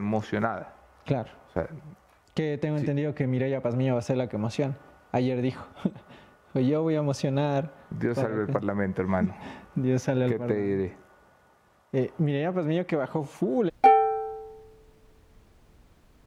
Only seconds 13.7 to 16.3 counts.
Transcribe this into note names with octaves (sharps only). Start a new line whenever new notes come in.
A4 G5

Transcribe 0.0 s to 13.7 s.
mocionada. Claro. que tengo entendido que Mireya Pazmiño va a ser la que emociona. Ayer dijo, yo voy a emocionar. Dios salve el Parlamento, hermano. Dios salve el Parlamento. ¿Qué te diré? Eh, Mireya Pazmiño que bajó full